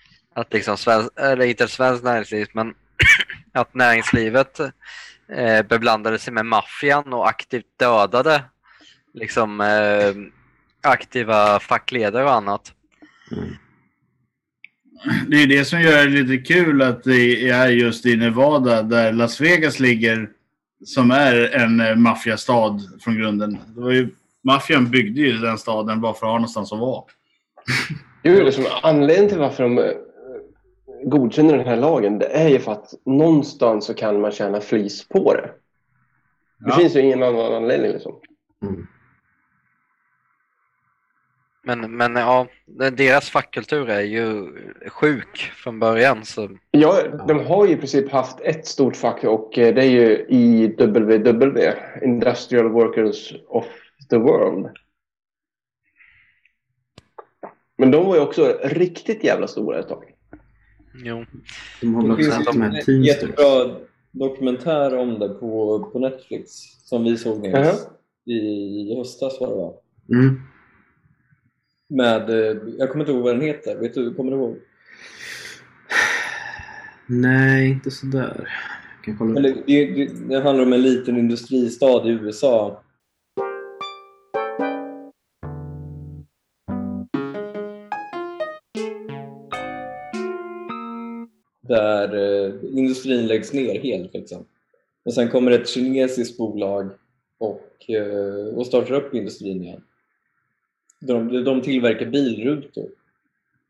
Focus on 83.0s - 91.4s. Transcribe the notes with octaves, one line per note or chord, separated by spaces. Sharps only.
G4 A#4 C5
D6
A4 C5 C#5 G5
C#4 B4 D5 D#5 G5
E2 D3
F#2 G3 A3 B3
C#3
G#3
G#3
G#5
F4
D#5
A3 G#4 A4
C#3
G#1 C5 D5 F#5 D#6 G6
A3 F4 F#4
A#3 D#6 E6